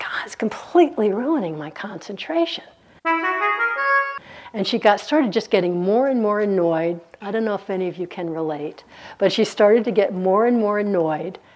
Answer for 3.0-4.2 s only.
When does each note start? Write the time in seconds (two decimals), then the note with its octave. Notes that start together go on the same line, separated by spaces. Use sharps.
3.06 E4
3.24 F#4
3.41 G#4
3.59 A#4
3.77 C#5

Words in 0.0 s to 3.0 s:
God, it's completely ruining my concentration.